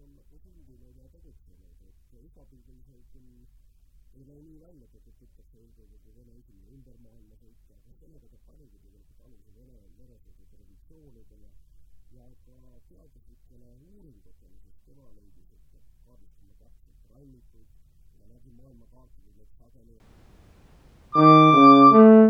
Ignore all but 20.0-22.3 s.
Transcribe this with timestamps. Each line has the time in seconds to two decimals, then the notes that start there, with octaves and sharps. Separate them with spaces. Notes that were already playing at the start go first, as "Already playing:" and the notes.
21.15 D#3 D6
21.53 C#3
21.92 A3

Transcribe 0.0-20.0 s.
on nagu sündinud ja tegutsenud, et isapildiliselt küll ei näe nii välja, et ütleks eelkõige Vene esimene ümbermaailmasõit, aga sellega ta panigi tegelikult aluse Vene meresõidu traditsioonidele. Ja ka teaduslikele uuringutele, sest tema leidis, et peab kaardistama täpselt rannikuid ja läbi maailmakaartide läks sageli